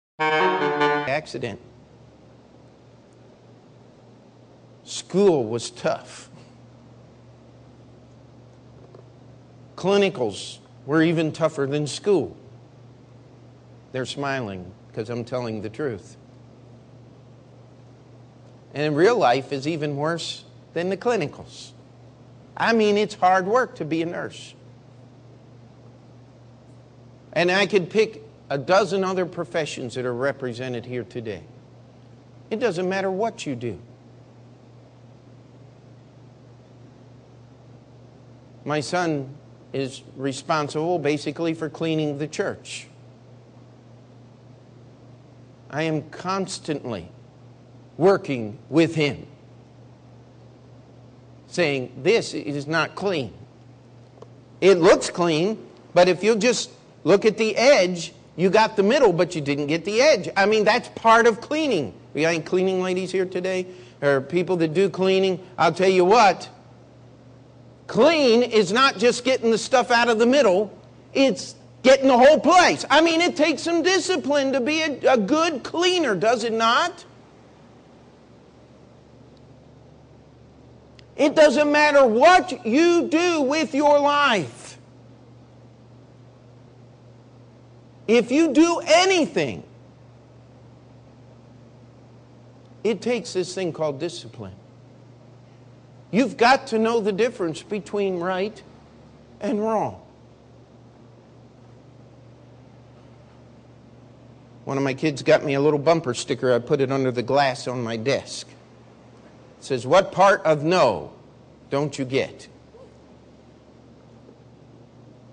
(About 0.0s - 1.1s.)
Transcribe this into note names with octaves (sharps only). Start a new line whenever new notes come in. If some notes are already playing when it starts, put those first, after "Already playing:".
D#3
D#3
F#3
D3
D3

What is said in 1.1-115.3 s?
accident. School was tough. Clinicals were even tougher than school. They're smiling because I'm telling the truth. And real life is even worse than the clinicals. I mean, it's hard work to be a nurse. And I could pick a dozen other professions that are represented here today. It doesn't matter what you do. My son is responsible basically for cleaning the church. I am constantly working with him, saying, This is not clean. It looks clean, but if you'll just look at the edge, you got the middle, but you didn't get the edge. I mean, that's part of cleaning. We got any cleaning ladies here today? Or people that do cleaning? I'll tell you what. Clean is not just getting the stuff out of the middle, it's getting the whole place. I mean, it takes some discipline to be a, a good cleaner, does it not? It doesn't matter what you do with your life. If you do anything, it takes this thing called discipline. You've got to know the difference between right and wrong. One of my kids got me a little bumper sticker. I put it under the glass on my desk says, What part of no don't you get?